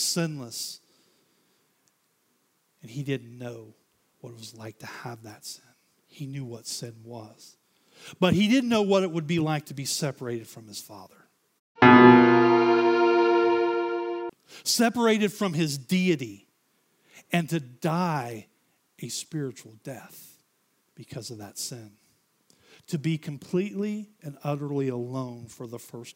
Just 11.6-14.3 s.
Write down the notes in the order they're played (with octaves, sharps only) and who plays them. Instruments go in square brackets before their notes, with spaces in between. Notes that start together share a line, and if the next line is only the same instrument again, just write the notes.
[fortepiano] B2 [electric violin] F4 A#4